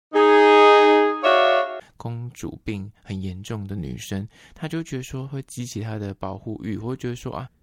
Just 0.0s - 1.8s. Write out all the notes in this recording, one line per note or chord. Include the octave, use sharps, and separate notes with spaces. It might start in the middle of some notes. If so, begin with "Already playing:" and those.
D#4 G#4
F#4 C#5 D5 E5 F5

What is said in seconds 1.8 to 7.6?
公主病很严重的女生，她就觉得说会激起她的保护欲，或觉得说啊，